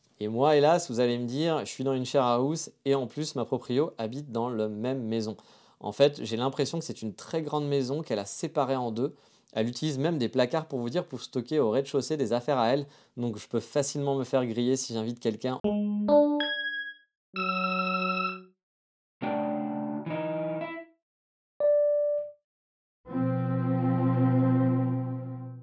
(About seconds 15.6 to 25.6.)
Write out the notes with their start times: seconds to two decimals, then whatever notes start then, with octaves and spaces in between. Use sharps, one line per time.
15.64 G#3
16.08 D4
16.40 G#6
17.36 F#3 E6
19.22 C#3 A3 D4 F#4 D5 G5
20.06 E3 D#4
20.61 E4
21.60 D5
23.07 B2 F3 C4